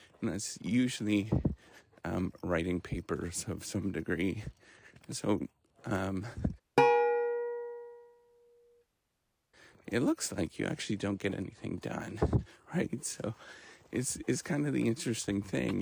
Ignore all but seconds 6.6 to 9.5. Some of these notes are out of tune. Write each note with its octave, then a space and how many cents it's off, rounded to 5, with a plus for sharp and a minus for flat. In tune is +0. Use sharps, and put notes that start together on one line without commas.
A#4 +40 G#5 +0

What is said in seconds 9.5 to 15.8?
it looks like you actually don't get anything done, right? So it's, it's kind of the interesting thing.